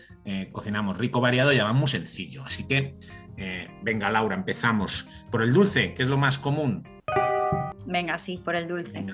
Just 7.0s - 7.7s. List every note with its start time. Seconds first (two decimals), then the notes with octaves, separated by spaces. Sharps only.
7.08 D#5
7.12 F#5
7.16 G4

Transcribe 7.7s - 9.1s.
Venga, sí, por el dulce.